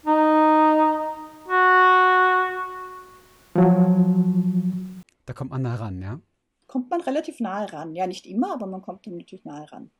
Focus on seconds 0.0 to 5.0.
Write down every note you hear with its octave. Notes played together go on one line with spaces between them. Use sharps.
D#4
F#4
F3 F#3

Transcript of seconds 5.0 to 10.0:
Da kommt man nah ran, ja? kommt man relativ nahe ran. Ja, nicht immer, aber man kommt dann natürlich nahe ran.